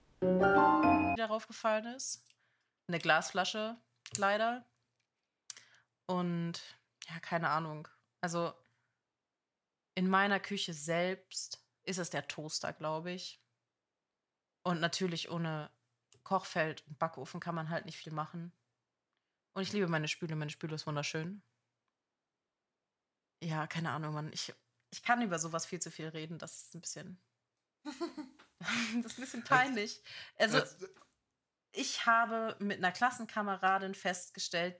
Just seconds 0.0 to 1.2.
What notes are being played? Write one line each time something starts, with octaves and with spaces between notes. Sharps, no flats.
F#3
G4 D5 G5 F6
D#4 A5 C6
F#2 F5 D#7